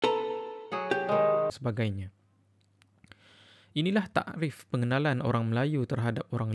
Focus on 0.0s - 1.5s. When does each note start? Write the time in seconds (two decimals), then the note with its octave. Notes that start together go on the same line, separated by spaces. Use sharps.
0.04 A4 B4 A#5
0.72 F#3 G#4 F#5
0.91 G4
1.09 D#3 G#3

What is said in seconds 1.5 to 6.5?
sebagainya. Inilah takrif pengenalan orang Melayu terhadap orang